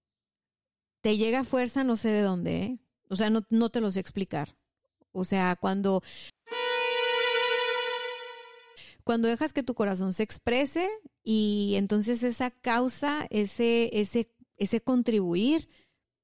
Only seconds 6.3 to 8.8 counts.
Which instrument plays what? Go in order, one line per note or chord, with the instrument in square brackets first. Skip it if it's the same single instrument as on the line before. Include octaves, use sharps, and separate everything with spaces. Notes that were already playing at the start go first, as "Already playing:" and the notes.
[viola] A#4 B4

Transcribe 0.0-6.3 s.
te llega fuerza, no sé de dónde, ¿eh? O sea, no, no te lo sé explicar. O sea, cuando,